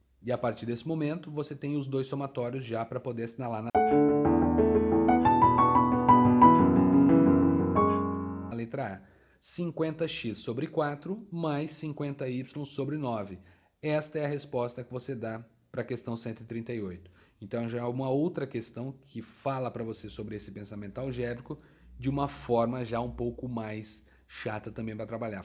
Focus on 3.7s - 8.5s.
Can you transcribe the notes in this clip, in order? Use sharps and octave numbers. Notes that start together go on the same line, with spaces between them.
A3 F#5
D3
D3
E2
E2
A3
A3
E2
B3 F#5
B2 A5
B2 B5
B3 C#6
B3 B5
B3
B2 B5
B2
E3 B5
F#2
F#2
C#3
E3
F#2
E3
F#2
G#3 C#6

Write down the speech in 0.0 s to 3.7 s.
E a partir desse momento, você tem os dois somatórios já para poder assinalar na